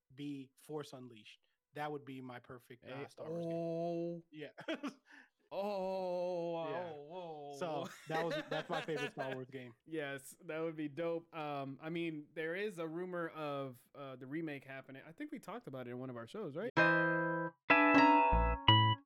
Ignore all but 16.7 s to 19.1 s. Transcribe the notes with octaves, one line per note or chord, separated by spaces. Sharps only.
E3 C5 D#5
D4 B4 E5 G#5
C#4 D4 A#5
A#1
A2 B5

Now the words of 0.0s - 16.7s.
be Force Unleashed. That would be my perfect uh, Star Wars game. oh, Yeah. oh, Yeah. So that was that's my favorite Star Wars game. Yes, that would be dope. Um, I mean, there is a rumor of uh, the remake happening. I think we talked about it in one of our shows, right?